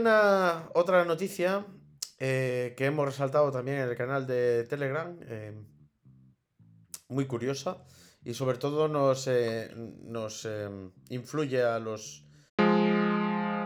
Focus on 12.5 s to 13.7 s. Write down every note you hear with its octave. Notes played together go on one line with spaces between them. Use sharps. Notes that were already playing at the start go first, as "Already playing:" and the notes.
F3 G#3